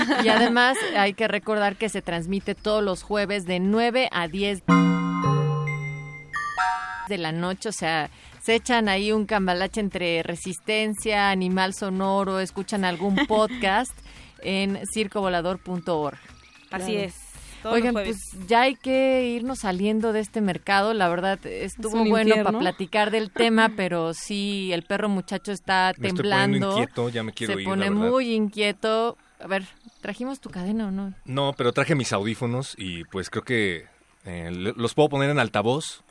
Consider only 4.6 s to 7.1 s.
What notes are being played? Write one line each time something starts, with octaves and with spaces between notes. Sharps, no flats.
F3 C#4 C6 D#6 F6 C7
D3 A#4 C6
C7
D6 A6 A#6
F#5 A#5 E6 F6 G6 G#6